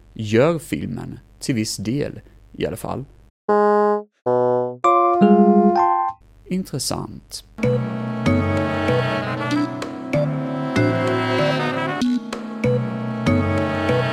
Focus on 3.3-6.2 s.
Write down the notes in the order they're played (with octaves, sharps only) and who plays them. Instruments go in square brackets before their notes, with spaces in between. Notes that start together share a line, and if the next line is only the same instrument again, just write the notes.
[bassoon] G#3
B2
[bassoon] F4 [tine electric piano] C#5 C6 D6
[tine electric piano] G3 G#3 G#4
G5 A5 C6